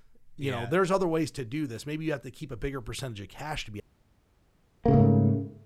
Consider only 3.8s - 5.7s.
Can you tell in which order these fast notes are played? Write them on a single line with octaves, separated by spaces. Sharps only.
A#3 C#3 A3 G#2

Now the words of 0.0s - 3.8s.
You Yeah. know, there's other ways to do this. Maybe you have to keep a bigger percentage of cash to be